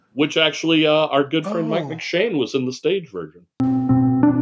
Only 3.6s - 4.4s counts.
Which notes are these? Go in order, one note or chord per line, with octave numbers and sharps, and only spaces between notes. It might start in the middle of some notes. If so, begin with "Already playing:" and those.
Already playing: B2 C4
B2 C4
D4